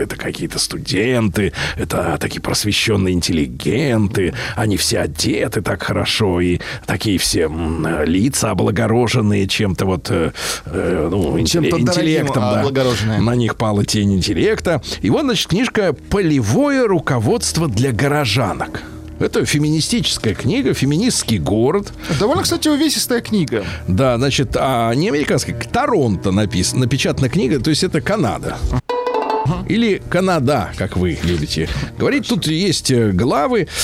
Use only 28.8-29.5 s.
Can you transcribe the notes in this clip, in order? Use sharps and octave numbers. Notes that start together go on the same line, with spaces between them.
B4
B4
A4
G4
A4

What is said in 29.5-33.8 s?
Или Канада, как вы любите говорить. Тут есть э, главы,